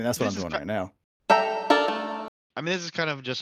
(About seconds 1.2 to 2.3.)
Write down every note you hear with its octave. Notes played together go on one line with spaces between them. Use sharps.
A4 E5 G5 A#5
D4 A4 A#4
A3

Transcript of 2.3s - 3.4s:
I mean, this is kind of just